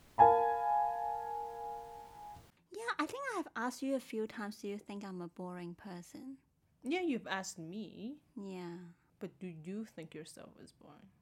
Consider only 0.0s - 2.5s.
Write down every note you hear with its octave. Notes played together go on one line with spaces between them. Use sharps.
A#4 F5 G#5 A5 B5